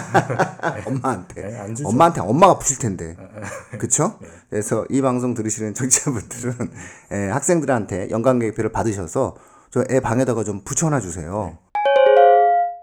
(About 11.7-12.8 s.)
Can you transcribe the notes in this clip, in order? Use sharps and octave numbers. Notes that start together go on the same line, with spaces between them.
G#5
C#5
C5
G#4
F5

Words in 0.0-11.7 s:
엄마한테. 네, 안 주죠. 엄마한테 엄마가 푸실 텐데. 그쵸? 그래서 이 방송 들으시는 청취자분들은 예, 학생들한테 연관계획표를 받으셔서 저 애 방에다가 좀 붙여놔 주세요.